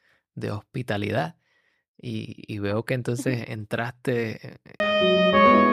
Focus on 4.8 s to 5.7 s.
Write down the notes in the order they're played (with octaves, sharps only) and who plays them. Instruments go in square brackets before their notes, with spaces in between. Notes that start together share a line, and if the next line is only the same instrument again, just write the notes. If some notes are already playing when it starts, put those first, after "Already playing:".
Already playing: [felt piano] G#3 [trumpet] D#5
[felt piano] F#3
F#3
[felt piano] G#3 [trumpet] C#5
[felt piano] B3
E4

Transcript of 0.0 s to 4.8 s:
de hospitalidad. Y, veo que entonces entraste eh,